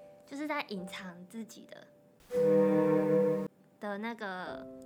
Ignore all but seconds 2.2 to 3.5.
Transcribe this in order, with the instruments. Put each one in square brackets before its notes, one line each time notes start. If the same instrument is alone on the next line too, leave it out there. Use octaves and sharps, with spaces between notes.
[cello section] D#3 G3 [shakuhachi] B4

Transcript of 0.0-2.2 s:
就是在隐藏自己的。